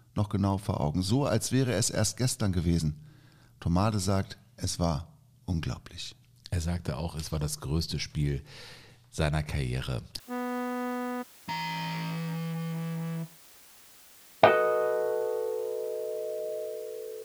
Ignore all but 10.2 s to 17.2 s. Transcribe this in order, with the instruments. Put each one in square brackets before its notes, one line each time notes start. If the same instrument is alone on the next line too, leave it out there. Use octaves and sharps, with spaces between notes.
[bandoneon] B3
[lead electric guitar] E3 A#5
[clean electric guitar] F#4 G4 A4 B4 D#5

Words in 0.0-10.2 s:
noch genau vor Augen, so als wäre es erst gestern gewesen. Thomale sagt, es war unglaublich. Er sagte auch, es war das größte Spiel seiner Karriere.